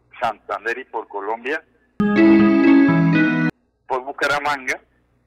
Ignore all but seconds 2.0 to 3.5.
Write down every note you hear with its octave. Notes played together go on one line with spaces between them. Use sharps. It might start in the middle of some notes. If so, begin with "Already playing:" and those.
Already playing: G#3
C#4 E4
G#3
C#4 E4
E3
B3 D#4